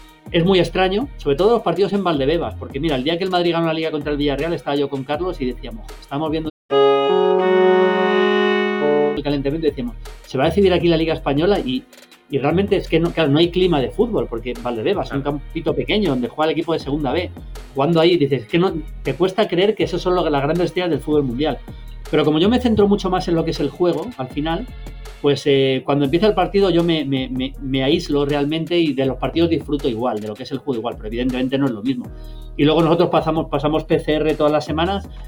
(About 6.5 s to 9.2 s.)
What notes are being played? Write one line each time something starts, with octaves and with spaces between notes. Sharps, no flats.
C#3 G#4
F#3
G#3 F#4
D3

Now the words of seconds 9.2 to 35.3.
el calentamiento y decíamos, se va a decidir aquí la liga española y, y realmente es que no, claro, no hay clima de fútbol, porque Valdebebas es un campito pequeño donde juega el equipo de segunda B, jugando ahí, dices, es que no, te cuesta creer que esos son las grandes estrellas del fútbol mundial. Pero como yo me centro mucho más en lo que es el juego, al final, pues eh, cuando empieza el partido yo me, me- me- me aíslo realmente y de los partidos disfruto igual, de lo que es el juego igual, pero evidentemente no es lo mismo. Y luego nosotros pasamos, pasamos PCR todas las semanas,